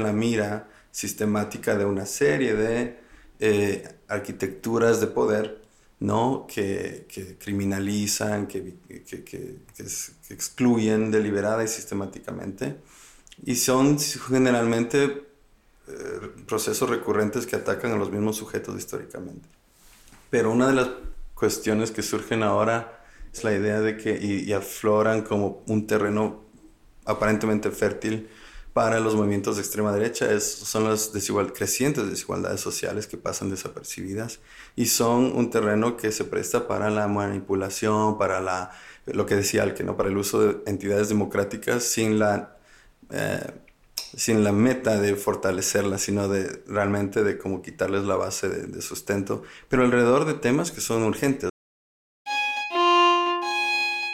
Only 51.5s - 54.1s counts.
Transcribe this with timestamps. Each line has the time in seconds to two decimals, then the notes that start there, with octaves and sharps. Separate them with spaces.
52.28 G#5
52.72 F4
53.43 G#5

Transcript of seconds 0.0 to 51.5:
la mira sistemática de una serie de eh, arquitecturas de poder ¿no? que, que criminalizan, que, que, que, excluyen deliberada y sistemáticamente y son generalmente eh, procesos recurrentes que atacan a los mismos sujetos históricamente. Pero una de las cuestiones que surgen ahora es la idea de que y, afloran como un terreno aparentemente fértil para los movimientos de extrema derecha es, son las desigual, crecientes desigualdades sociales que pasan desapercibidas y son un terreno que se presta para la manipulación, para la, lo que decía el que no para el uso de entidades democráticas sin la eh, sin la meta de fortalecerla, sino de realmente de cómo quitarles la base de, sustento, pero alrededor de temas que son urgentes,